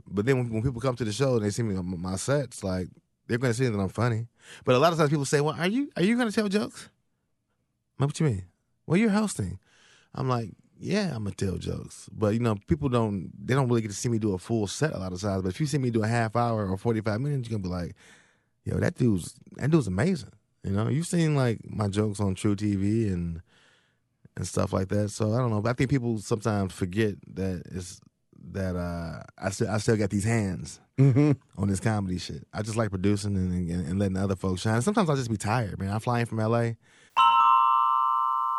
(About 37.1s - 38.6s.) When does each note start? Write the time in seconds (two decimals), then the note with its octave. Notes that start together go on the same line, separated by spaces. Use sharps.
37.17 A#5 C6 E6 F#7
37.40 D6